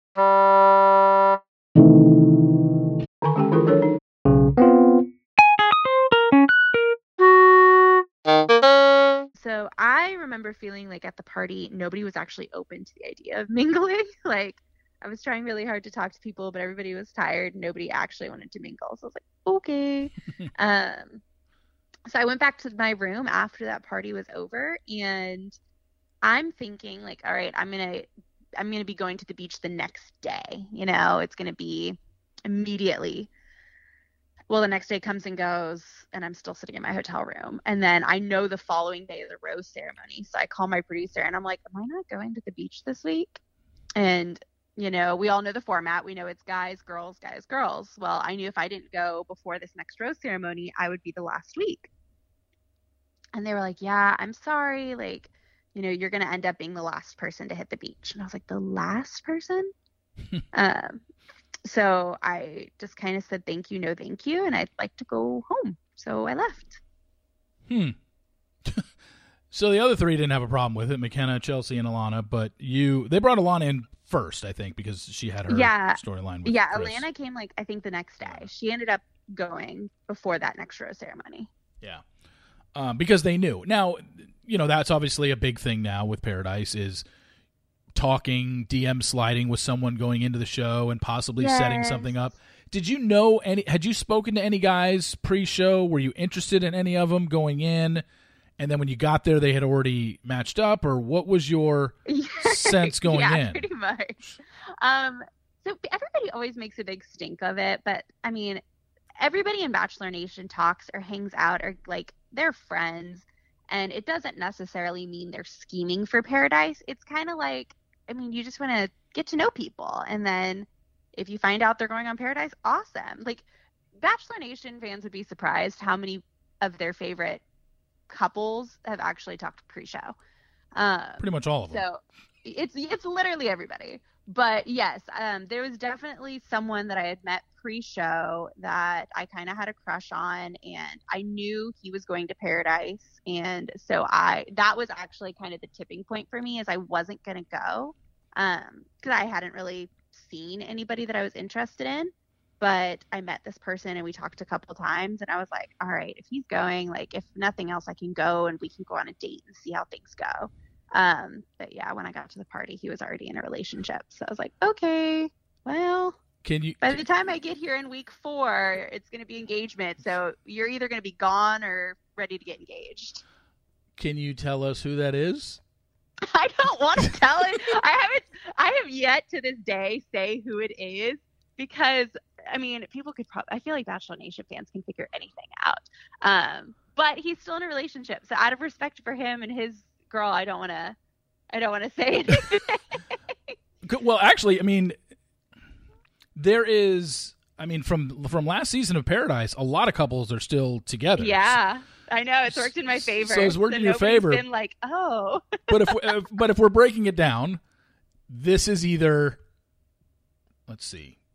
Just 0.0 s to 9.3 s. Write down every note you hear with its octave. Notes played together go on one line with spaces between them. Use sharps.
G3
C3 D#3 E3 A3
D3 D#3 G#5 C#6
G#3 C#4 G4 A4 G5
D#3 E3 E4 F4 G#4 A#4
F#3 D4 A4 A#4 C#5
D#4
B1 C#3
B3 C4 F4
G#5
G#4
D#6
C5
A#4
C#4
F#6
A#4
F#4
D#3
A#3
C#4